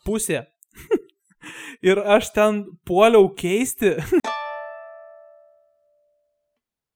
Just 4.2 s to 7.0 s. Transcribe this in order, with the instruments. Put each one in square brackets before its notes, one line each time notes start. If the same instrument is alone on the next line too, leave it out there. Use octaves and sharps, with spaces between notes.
[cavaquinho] D5 E5 A5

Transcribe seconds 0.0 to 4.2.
pusė. ir aš ten puoliau keisti